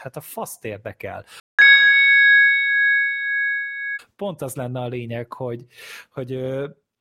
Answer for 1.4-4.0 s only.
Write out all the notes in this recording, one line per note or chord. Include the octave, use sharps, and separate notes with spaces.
G#6 C#7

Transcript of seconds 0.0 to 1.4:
Hát a faszt érdekel.